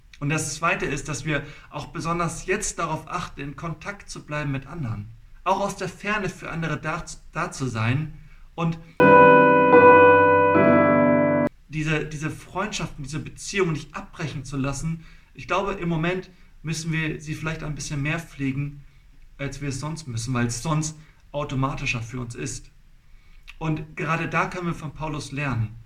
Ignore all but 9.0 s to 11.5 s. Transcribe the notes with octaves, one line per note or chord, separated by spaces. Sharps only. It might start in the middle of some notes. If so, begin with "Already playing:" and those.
Already playing: F#2 D#3 G3 C4 E4 B4
G2 E3 G3 B4
G1 G2 E3 G3 B3 E4